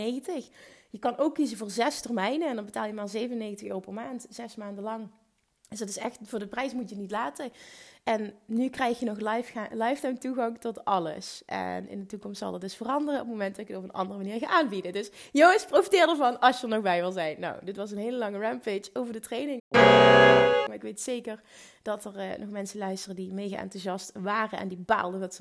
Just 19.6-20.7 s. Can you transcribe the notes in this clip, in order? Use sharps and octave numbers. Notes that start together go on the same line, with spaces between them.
C2 C3 A#3 G#4 B4 C#5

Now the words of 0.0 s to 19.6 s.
Je kan ook kiezen voor zes termijnen en dan betaal je maar 97 euro per maand, zes maanden lang. Dus dat is echt, voor de prijs moet je niet laten. En nu krijg je nog lifetime toegang tot alles. En in de toekomst zal dat dus veranderen op het moment dat ik het op een andere manier ga aanbieden. Dus jongens, profiteer ervan als je er nog bij wil zijn. Nou, dit was een hele lange rampage over de training.